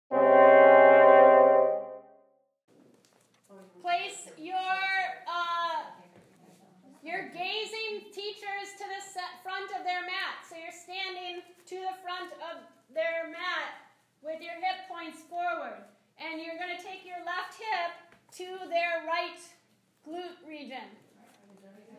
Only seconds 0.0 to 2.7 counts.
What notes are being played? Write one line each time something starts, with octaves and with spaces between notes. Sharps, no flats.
C3 G#3 C4 C#4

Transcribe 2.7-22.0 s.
Place your uh, your gazing teachers to the front of their mat. So you're standing to the front of their mat with your hip points forward. And you're going to take your left hip to their right glute region.